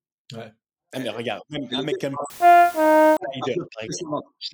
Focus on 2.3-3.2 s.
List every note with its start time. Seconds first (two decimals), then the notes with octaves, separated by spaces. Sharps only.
2.42 F4
2.76 D#4